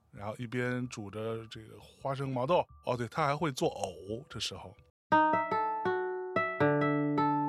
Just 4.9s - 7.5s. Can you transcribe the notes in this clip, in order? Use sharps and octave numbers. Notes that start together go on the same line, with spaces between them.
D#4
E5
A4
F#4
E5
D3
E5
A4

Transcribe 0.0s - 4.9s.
然后一边煮着这个花生毛豆。哦，对，他还会做藕，这时候。